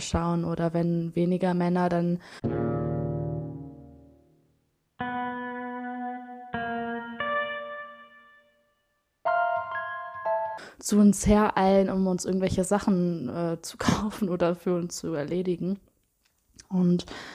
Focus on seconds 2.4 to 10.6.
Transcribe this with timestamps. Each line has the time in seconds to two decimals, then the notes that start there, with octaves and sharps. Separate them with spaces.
2.44 D#2 A#2 C#3
5.01 B3
6.54 A#3
7.20 D5
9.25 E5 F5 A#5 C6 F6
9.71 C6 G#6
10.25 E5 A5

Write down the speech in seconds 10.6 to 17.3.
zu uns hereilen, um uns irgendwelche Sachen äh, zu kaufen oder für uns zu erledigen. Und